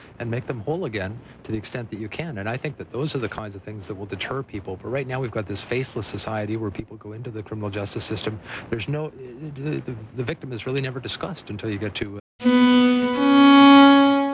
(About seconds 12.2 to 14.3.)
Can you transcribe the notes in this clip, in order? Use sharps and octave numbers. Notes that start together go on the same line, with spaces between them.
B3
C#4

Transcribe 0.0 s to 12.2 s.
and make them whole again to the extent that you can. And I think that those are the kinds of things that will deter people. But right now, we've got this faceless society where people go into the criminal justice system. There's no, the, the, the victim is really never discussed until you get to uh,